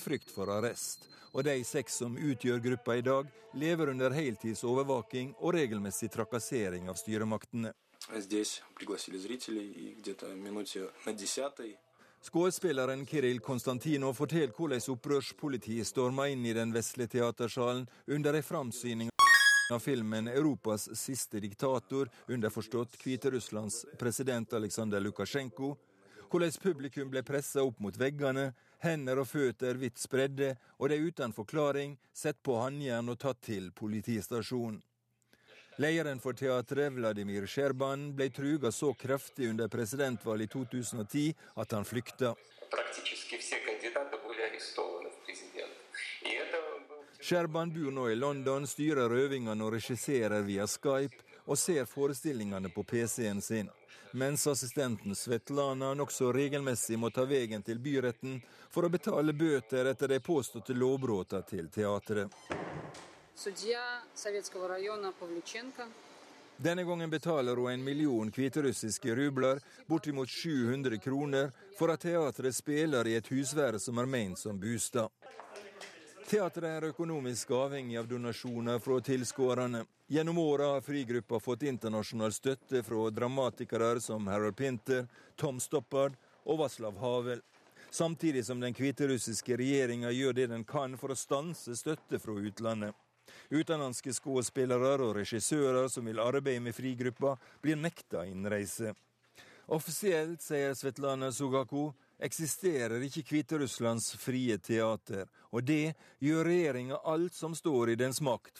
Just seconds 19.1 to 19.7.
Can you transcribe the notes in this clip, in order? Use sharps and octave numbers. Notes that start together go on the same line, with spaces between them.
C#6
A#6
G#6